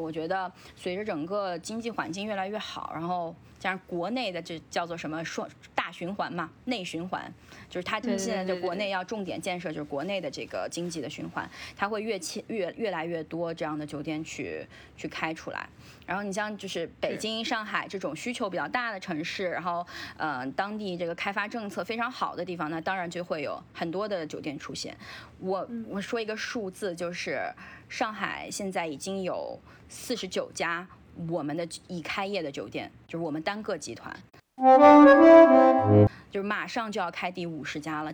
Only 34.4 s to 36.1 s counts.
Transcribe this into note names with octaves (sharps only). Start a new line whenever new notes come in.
C4
D4
C#5
E4
C4
G#2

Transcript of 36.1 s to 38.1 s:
就是马上就要开第五十家了。